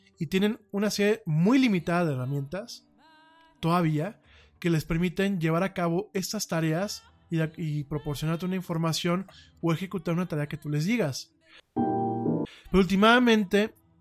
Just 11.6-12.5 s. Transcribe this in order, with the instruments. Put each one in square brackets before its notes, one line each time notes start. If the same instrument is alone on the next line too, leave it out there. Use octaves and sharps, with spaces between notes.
[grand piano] A#2 G3 A#3 E4 G5
E3 A#3 D4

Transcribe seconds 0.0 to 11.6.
y tienen una serie muy limitada de herramientas, todavía, que les permiten llevar a cabo estas tareas y, y proporcionarte una información o ejecutar una tarea que tú les digas.